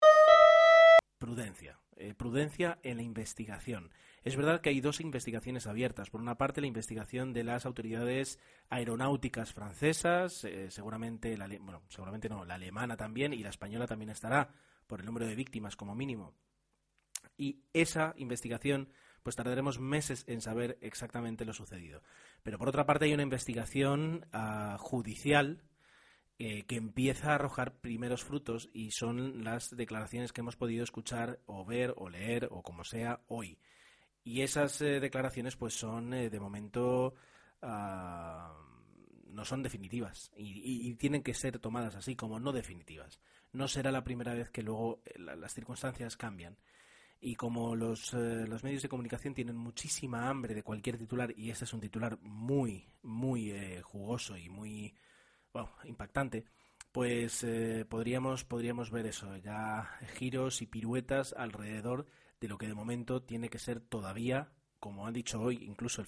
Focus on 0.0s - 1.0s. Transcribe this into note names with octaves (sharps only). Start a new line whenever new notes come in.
D#5
E5